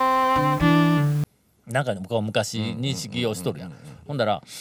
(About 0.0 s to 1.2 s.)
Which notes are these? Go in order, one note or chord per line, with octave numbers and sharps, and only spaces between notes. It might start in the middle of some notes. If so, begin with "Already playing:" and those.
Already playing: C4
D3
E3 D4
D3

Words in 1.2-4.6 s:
なんか僕は昔認識をしとるやん。ほんだら